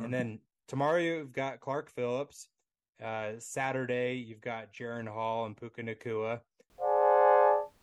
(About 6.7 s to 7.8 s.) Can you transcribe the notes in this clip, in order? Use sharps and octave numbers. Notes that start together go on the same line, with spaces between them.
G#4 C5 D5 F#5 G#5 A5